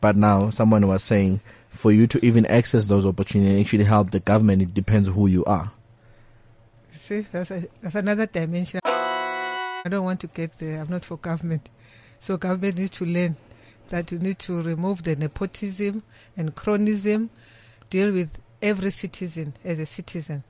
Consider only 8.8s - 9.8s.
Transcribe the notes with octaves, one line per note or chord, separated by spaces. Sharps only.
F3 B3 E4 F#4 B5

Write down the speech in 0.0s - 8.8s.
But now someone was saying for you to even access those opportunities actually help the government, it depends who you are. See, that's, a, that's another dimension.